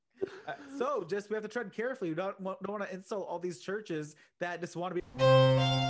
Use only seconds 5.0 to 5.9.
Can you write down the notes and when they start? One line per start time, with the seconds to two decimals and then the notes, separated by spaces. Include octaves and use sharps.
5.19 C3 C5
5.59 F5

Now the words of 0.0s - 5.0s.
Uh, So just we have to tread carefully. We don't, want- don't want to insult all these churches that just want to be